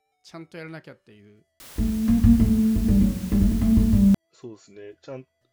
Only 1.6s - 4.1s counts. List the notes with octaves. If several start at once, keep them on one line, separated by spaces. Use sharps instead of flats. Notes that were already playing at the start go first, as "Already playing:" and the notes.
A3
A#3
A#3
A3
A3
G3
F#3
G3
A3
A#3
A3
A3
G3